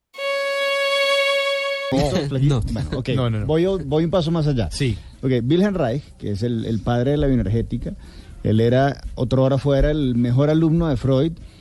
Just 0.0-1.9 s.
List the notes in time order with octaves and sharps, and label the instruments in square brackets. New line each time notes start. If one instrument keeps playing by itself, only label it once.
[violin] C#5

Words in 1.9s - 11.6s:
Bueno, No, no, no. Voy, voy un paso más allá. Sí. Ok, Wilhelm Reich, que es el, el padre de la bioenergética, él era, otro hora fuera, el mejor alumno de Freud.